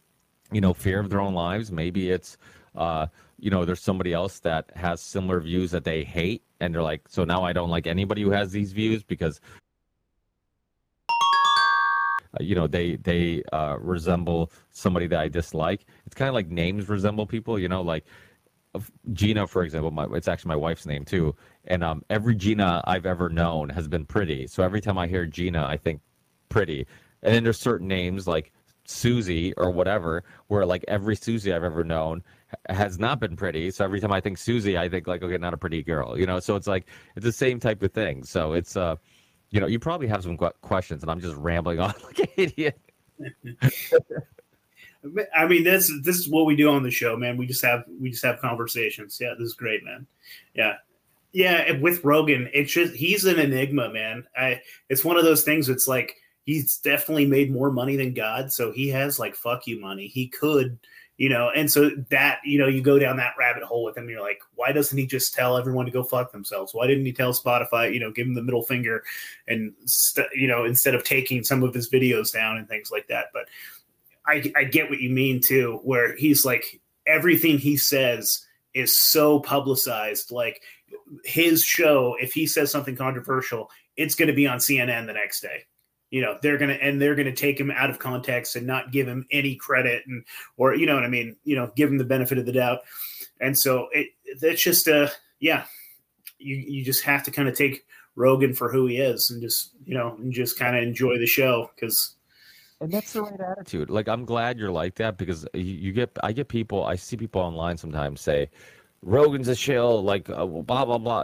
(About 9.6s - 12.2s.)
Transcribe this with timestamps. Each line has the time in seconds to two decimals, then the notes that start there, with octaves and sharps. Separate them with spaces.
11.09 A#5
11.21 C#6
11.33 G#6
11.45 D6
11.56 G6